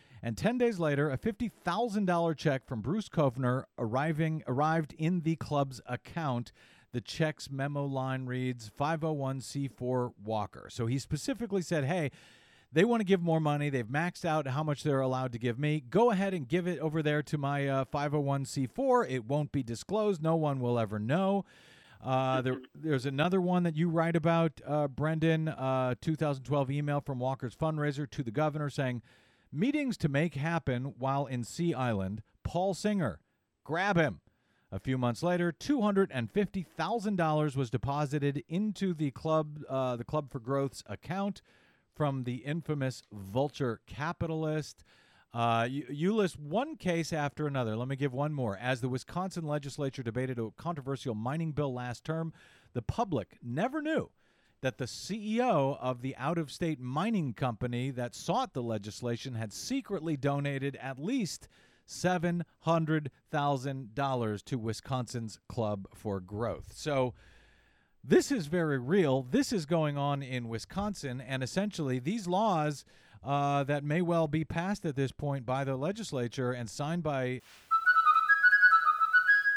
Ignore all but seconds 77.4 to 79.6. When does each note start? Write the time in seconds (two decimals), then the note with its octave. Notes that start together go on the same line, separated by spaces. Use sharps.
77.71 E6
77.86 F#6
77.95 E6
78.05 D#6
78.14 E6
78.29 G#6
78.43 F#6
78.52 G#6
78.62 F#6
78.71 E6
78.85 D#6
79.00 E6
79.13 F#6
79.28 G#6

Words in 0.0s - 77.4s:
And 10 days later, a $50,000 check from Bruce Kovner arriving arrived in the club's account. The check's memo line reads 501c4 Walker. So he specifically said, hey, They want to give more money. They've maxed out how much they're allowed to give me. Go ahead and give it over there to my uh, 501c4. It won't be disclosed. No one will ever know. Uh, there, there's another one that you write about, uh, Brendan. Uh, 2012 email from Walker's fundraiser to the governor saying, "Meetings to make happen while in Sea Island. Paul Singer, grab him." A few months later, two hundred and fifty thousand dollars was deposited into the club, uh, the Club for Growth's account from the infamous vulture capitalist. Uh, you, you list one case after another. Let me give one more. As the Wisconsin legislature debated a controversial mining bill last term, the public never knew that the CEO of the out of state mining company that sought the legislation had secretly donated at least $700,000 to Wisconsin's Club for Growth. So this is very real. This is going on in Wisconsin. And essentially, these laws uh, that may well be passed at this point by the legislature and signed by